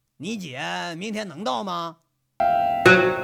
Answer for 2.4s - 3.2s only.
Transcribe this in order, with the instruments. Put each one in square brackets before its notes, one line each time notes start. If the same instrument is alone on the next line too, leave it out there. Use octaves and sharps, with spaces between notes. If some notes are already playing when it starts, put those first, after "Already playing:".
Already playing: [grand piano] E5 F5 G5
[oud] F#3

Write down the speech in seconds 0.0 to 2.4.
你姐明天能到吗？